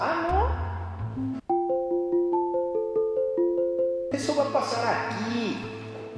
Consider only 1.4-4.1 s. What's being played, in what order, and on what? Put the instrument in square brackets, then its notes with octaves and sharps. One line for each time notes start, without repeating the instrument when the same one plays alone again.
[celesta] F4 G5
C5
F4
F4
F4 A5
C5
A4
A4
C5
F4
C5
C5